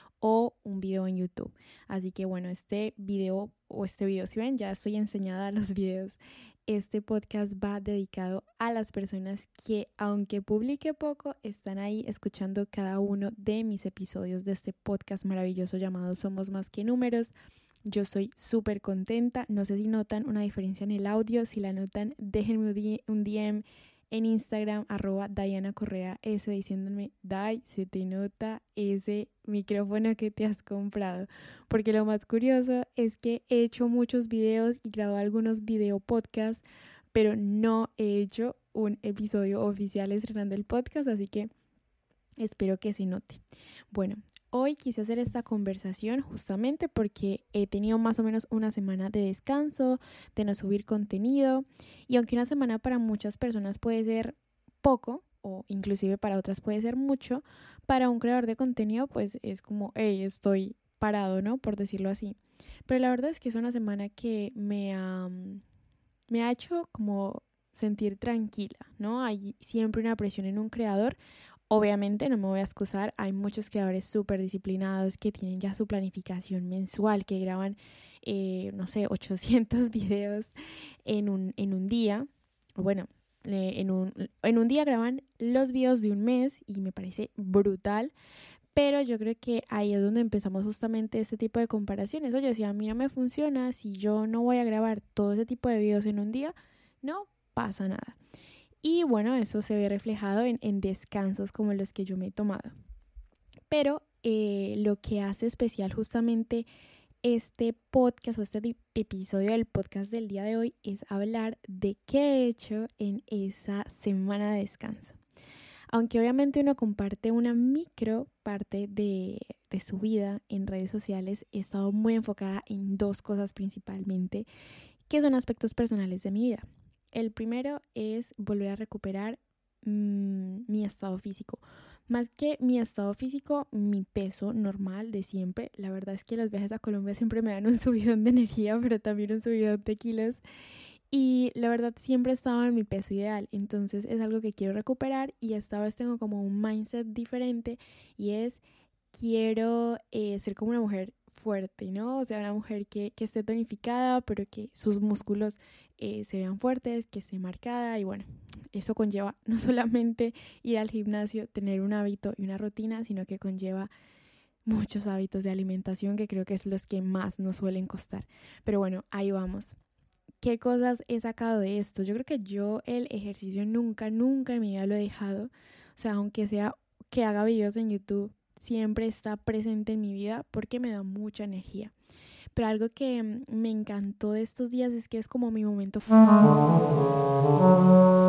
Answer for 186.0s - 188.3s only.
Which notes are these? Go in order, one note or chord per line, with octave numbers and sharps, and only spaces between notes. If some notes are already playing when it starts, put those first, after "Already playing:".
A3
G#3
D3
D3
E3
D3
C#3
D3
F#3
F#3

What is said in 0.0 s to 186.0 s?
o un video en YouTube. Así que bueno, este video o este video, si ven, ya estoy enseñada a los videos. Este podcast va dedicado a las personas que, aunque publique poco, están ahí escuchando cada uno de mis episodios de este podcast maravilloso llamado Somos Más que Números. Yo estoy súper contenta. No sé si notan una diferencia en el audio. Si la notan, déjenme un DM en Instagram, arroba Diana Correa S, diciéndome, Dai, se te nota ese micrófono que te has comprado. Porque lo más curioso es que he hecho muchos videos y grabado algunos video podcasts, pero no he hecho un episodio oficial estrenando el podcast, así que espero que se note. Bueno, Hoy quise hacer esta conversación justamente porque he tenido más o menos una semana de descanso, de no subir contenido y aunque una semana para muchas personas puede ser poco o inclusive para otras puede ser mucho, para un creador de contenido pues es como, hey, estoy parado, ¿no? Por decirlo así. Pero la verdad es que es una semana que me ha, me ha hecho como sentir tranquila, ¿no? Hay siempre una presión en un creador Obviamente no me voy a excusar, hay muchos creadores súper disciplinados que tienen ya su planificación mensual, que graban, eh, no sé, 800 videos en un, en un día. Bueno, en, un, en un día graban los videos de un mes y me parece brutal. Pero yo creo que ahí es donde empezamos justamente este tipo de comparaciones. Oye, si a mí no me funciona, si yo no voy a grabar todo ese tipo de videos en un día, no pasa nada. Y bueno, eso se ve reflejado en, descansos como los que yo me he tomado. Pero eh, lo que hace especial justamente este podcast o este episodio del podcast del día de hoy es hablar de qué he hecho en esa semana de descanso. Aunque obviamente uno comparte una micro parte de, de, su vida en redes sociales, he estado muy enfocada en dos cosas principalmente, que son aspectos personales de mi vida. El primero es volver a recuperar mm, mi estado físico. Más que mi estado físico, mi peso normal de siempre. La verdad es que los viajes a Colombia siempre me dan un subidón de energía, pero también un subidón de kilos. Y la verdad siempre estaba en mi peso ideal. Entonces es algo que quiero recuperar y esta vez tengo como un mindset diferente y es quiero eh, ser como una mujer fuerte, ¿no? O sea, una mujer que, esté tonificada, pero que sus músculos eh, se vean fuertes, que esté marcada y bueno, eso conlleva no solamente ir al gimnasio, tener un hábito y una rutina, sino que conlleva muchos hábitos de alimentación que creo que es los que más nos suelen costar. Pero bueno, ahí vamos. ¿Qué cosas he sacado de esto? Yo creo que yo el ejercicio nunca, nunca en mi vida lo he dejado. O sea, aunque sea que haga videos en YouTube siempre está presente en mi vida porque me da mucha energía. Pero algo que mm, me encantó de estos días es que es como mi momento